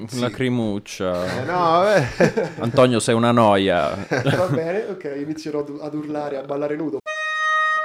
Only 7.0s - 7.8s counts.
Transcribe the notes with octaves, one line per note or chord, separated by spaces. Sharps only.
D#5 D#6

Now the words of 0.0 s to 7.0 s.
Una Sì. lacrimuccia. Eh, no. Antonio, sei una noia. Va bene, ok, inizierò ad, urlare, a ballare nudo.